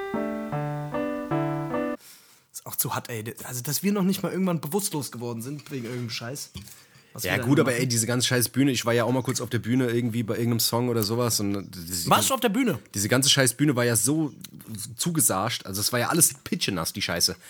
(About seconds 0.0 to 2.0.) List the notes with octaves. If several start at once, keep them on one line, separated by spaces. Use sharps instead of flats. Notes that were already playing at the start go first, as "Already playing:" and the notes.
Already playing: G4
A3 D4
D3
B3 D4
D3 E4
B3 D4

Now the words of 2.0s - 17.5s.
Ist auch zu hart, ey. Also, dass wir noch nicht mal irgendwann bewusstlos geworden sind wegen irgendeinem Scheiß. Was Ja, gut, aber ey, diese ganze scheiß Bühne, ich war ja auch mal kurz auf der Bühne irgendwie bei irgendeinem Song oder sowas. Und diese, Warst du auf der Bühne? diese ganze scheiß Bühne war ja so zugesascht, also es war ja alles pitchenass, die Scheiße.